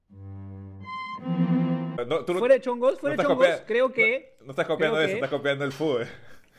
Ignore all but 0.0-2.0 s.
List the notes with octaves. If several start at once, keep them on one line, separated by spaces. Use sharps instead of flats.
G2
C6
E3 F3 A#3 C4